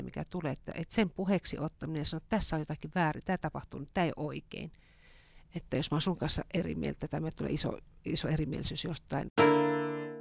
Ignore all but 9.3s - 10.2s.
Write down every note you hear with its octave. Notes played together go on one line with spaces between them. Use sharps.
D3 A#3 E4 A#4